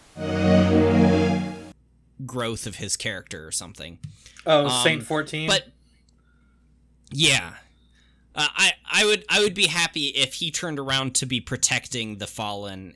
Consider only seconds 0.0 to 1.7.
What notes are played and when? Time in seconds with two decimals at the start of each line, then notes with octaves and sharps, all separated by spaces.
0.14 F#2 D#3 F#3 A#3 D#5 F#5
0.79 F5 G#5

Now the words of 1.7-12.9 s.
growth of his character or something. Oh, um, Saint 14. But yeah, uh, I I would I would be happy if he turned around to be protecting the fallen